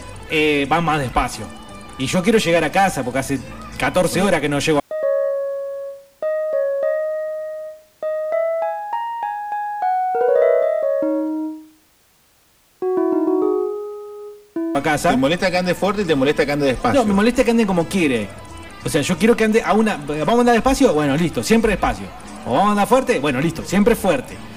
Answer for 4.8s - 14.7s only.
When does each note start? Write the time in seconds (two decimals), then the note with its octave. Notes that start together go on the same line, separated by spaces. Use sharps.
4.91 D#5
5.03 C#5
6.22 D#5
6.53 C#5
6.83 D#5
8.03 D#5
8.32 E5
8.62 G#5
8.93 A#5
9.23 G#5
9.52 G#5
9.82 F#5
10.15 A#4
10.21 B4
10.28 C#5
10.36 D#5
10.42 E5
10.62 D#5
10.83 C#5
11.02 D#4
12.82 F#4
12.97 E4
13.12 D#4
13.27 F#4
13.42 G#4
14.56 E4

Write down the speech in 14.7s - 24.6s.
a casa. Te molesta que ande fuerte y te molesta que ande despacio. No, me molesta que ande como quiere. O sea, yo quiero que ande a una. ¿Vamos a andar despacio? Bueno, listo, siempre despacio. ¿O vamos a andar fuerte? Bueno, listo, siempre fuerte.